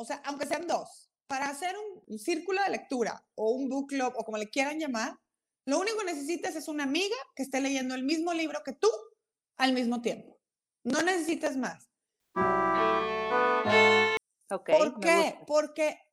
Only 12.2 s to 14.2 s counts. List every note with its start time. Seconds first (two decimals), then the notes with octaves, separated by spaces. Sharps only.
12.36 C2 F#3 E4 G4
12.74 A3
13.30 B3 D4 B4
13.65 G#2 F4 F#4 A4 D#5 E5 A5